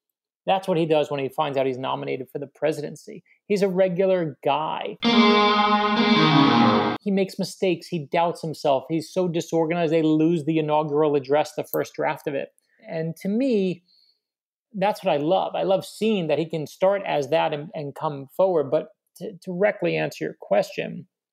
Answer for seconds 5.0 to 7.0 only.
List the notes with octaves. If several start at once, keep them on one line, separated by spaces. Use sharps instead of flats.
A#3
G#3
A#3
G#3
D#3
C#3
A#2
G#2